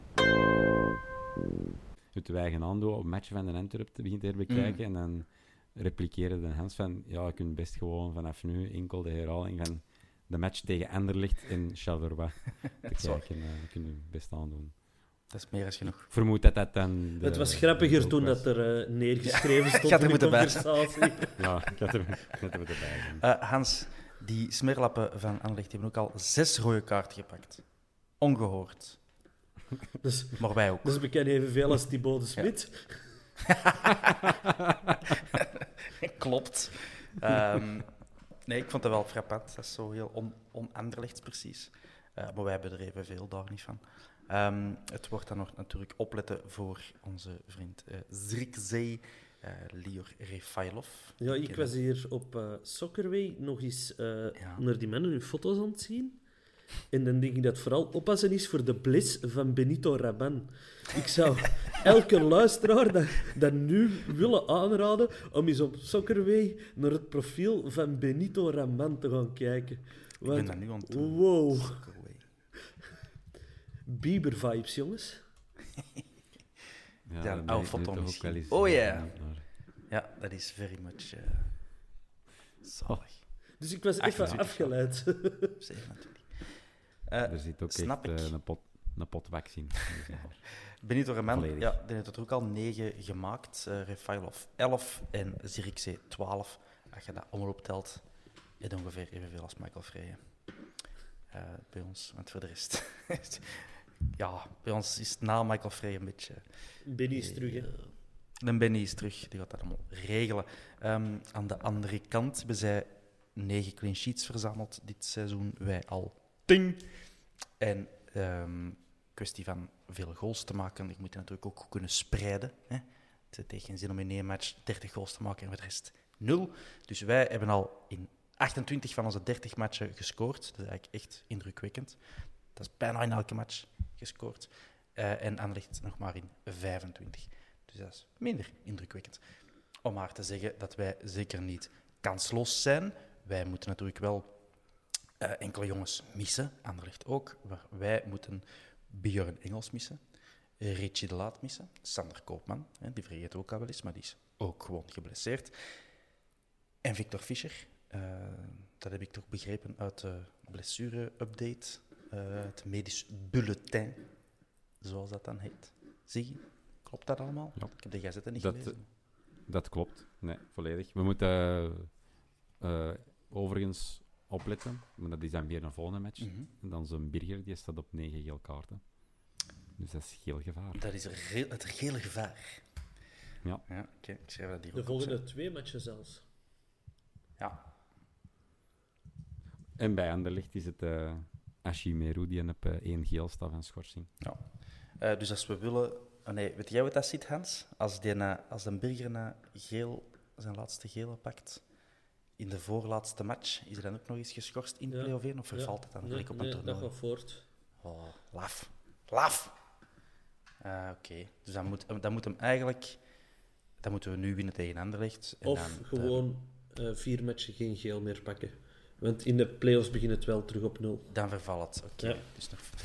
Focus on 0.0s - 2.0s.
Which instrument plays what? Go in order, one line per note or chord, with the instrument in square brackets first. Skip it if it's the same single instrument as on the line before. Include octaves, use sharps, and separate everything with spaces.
[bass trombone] A1 [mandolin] C5
[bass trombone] F1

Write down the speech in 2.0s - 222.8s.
het eigen aandoen op match van de Antwerp te begint te herbekijken en dan repliceren de Hans van: ja, je kunt best gewoon vanaf nu enkel de herhaling van de match tegen Anderlecht in Charleroi te kijken. eh, dat kun je best aandoen. dat is meer als genoeg. Ik vermoed dat dat dan. de- het was grappiger toen dat er eh, neergeschreven stond in de moeten bij. conversatie. Ja, ik had er, ik had er moeten bij. Eh, Hans, die smerlappen van Anderlecht hebben ook al zes rode kaarten gepakt. Ongehoord. Dus, Maar wij ook. dus we kennen evenveel als Thibaut de Smit. Klopt. Ehm, nee, ik vond dat wel frappant. Dat is zo heel on, on-Anderlechts precies. Eh, maar wij hebben er evenveel daar niet van. Ehm, het wordt dan nog natuurlijk opletten voor onze vriend eh Zrikzee, eh Lior Refailov. Ja, ik was hier op eh Soccerway nog eens Ja. naar die mannen hun foto's aan het zien. En dan denk ik dat vooral oppassen is voor de bliss van Benito Raban. Ik zou elke luisteraar dat, dat nu willen aanraden om eens op Soccerway naar het profiel van Benito Raban te gaan kijken. Ik ben dat nu aan het doen. wow, Soccerway. Bieber-vibes, jongens. Ja, daar misschien. wel eens, Oh ja. Ja, dat is very much... eh zalig. Dus ik was even 28 afgeleid. 27. Eh, Er zit ook snap echt ik. eh, een, pot, een pot wax in. Benito ja, die heeft er ook al 9 gemaakt. eh Refailov 11 en Zirkzee 12. Als je dat omloop telt, is het ongeveer evenveel als Michael. Eh, bij ons, want voor de rest... ja, bij ons is het na Michael Freije een beetje... Benny is terug, hè. De Benny is terug, die gaat dat allemaal regelen. Ehm, aan de andere kant hebben zij negen clean sheets verzameld dit seizoen. Wij al tien. En ehm kwestie van veel goals te maken. Je moet natuurlijk ook kunnen spreiden. Hè. Het heeft geen zin om in één match 30 goals te maken en voor de rest nul. Dus wij hebben al in 28 van onze 30 matchen gescoord. Dat is eigenlijk echt indrukwekkend. Dat is bijna in elke match gescoord. Eh, en Anderlecht nog maar in 25. Dus dat is minder indrukwekkend. Om maar te zeggen dat wij zeker niet kansloos zijn. Wij moeten natuurlijk wel eh, enkele jongens missen. Anderlecht ook. Maar wij moeten Björn Engels missen. Richie de Laat missen. Sander Koopman, hè, die vergeet ook al wel eens, maar die is ook gewoon geblesseerd. En Victor Fischer, eh, dat heb ik toch begrepen uit de blessure-update, eh, het medisch bulletin, zoals dat dan heet. Zie je? Klopt dat allemaal? Ja. Ik heb de gazetten niet Dat, gelezen. Dat klopt, nee, volledig. We moeten overigens opletten, maar dat is dan weer een volgende match. Mhm. En dan zo'n Birger, die staat op negen geel kaarten. Dus dat is geel gevaar. Dat is geel- het gele gevaar. Ja. Ja, oké, ik schrijf dat hier De op, volgende twee matchen zelfs. Ja, En bij Anderlecht is het uh, Ashimeru, die op eh, één geel staat van schorsing. Ja. Eh, dus als we willen... oh nee, weet jij wat dat zit, Hans? Als, die, na- als een burger na geel, zijn laatste gele pakt in de voorlaatste match, is er dan ook nog eens geschorst in Ja. play-off 1? Of vervalt het dan gelijk op een nee, dat toernooi? gaat voort. Oh, laf. Laf! Ah, Oké, dus dan moet, dan moet hem eigenlijk... Dan moeten we nu winnen tegen Anderlecht. En Of dan, eh, gewoon eh, vier matchen geen geel meer pakken. Want in de play-offs begint het wel terug op nul. Dan vervalt het. Oké. Ja. Dus nog...